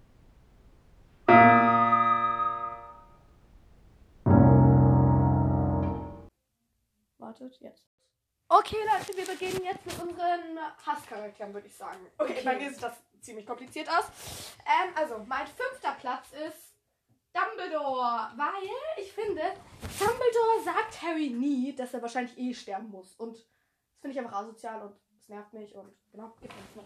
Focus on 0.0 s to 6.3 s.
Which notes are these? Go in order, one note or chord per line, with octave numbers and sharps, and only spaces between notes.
A#2 D#6
F1 C2 A#2 C#4